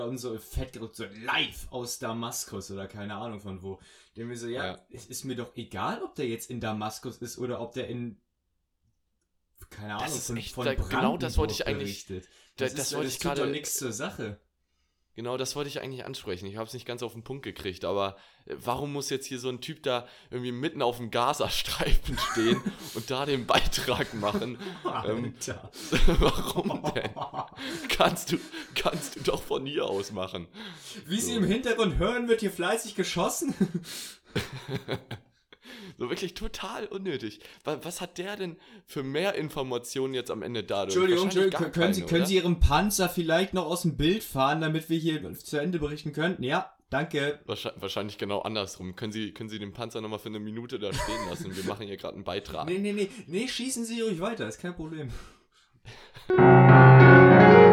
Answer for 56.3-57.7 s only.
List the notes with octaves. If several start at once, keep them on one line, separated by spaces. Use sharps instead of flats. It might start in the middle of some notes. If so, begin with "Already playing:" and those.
Already playing: F#4
C2 C3 F#3
C2 C3 F3
F#2 F3 F#4
G#2 F#3
G#4
A#4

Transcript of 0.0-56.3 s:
unten so fett gedruckt, so live aus Damaskus oder keine Ahnung von wo. Dem wir so, ja, Ja. es ist mir doch egal, ob der jetzt in Damaskus ist oder ob der in keine Das Ahnung, ist von, echt- von da- genau das wollte ich eigentlich- berichtet. Da- Das, das ist, wollte das ich tut gerade- doch nichts zur Sache. Genau, das wollte ich eigentlich ansprechen. Ich habe es nicht ganz auf den Punkt gekriegt, aber äh, warum muss jetzt hier so ein Typ da irgendwie mitten auf dem Gazastreifen stehen und da den Beitrag machen? Ähm, warum denn? Kannst du, kannst du doch von hier aus machen. Wie Sie So. im Hintergrund hören, wird hier fleißig geschossen. So wirklich total unnötig. Wa- Was hat der denn für mehr Informationen jetzt am Ende dadurch? Entschuldigung, Entschuldigung, können, Sie, keine, können? Sie Ihren Panzer vielleicht noch aus dem Bild fahren, damit wir hier zu Ende berichten könnten? Ja, danke. Wahrscheinlich, wahrscheinlich genau andersrum. Können Sie, können Sie den Panzer nochmal für eine Minute da stehen lassen? Wir machen hier gerade einen Beitrag. Nee, nee, nee, nee, schießen Sie ruhig weiter, ist kein Problem.